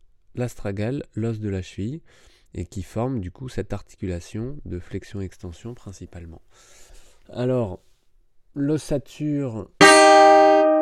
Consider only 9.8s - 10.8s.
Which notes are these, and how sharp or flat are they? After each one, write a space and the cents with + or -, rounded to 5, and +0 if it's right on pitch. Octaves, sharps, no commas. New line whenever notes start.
D#4 +0 G4 +10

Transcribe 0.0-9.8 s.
l'astragale, l'os de la cheville, et qui forment du coup cette articulation de flexion-extension principalement. Alors, L'ossature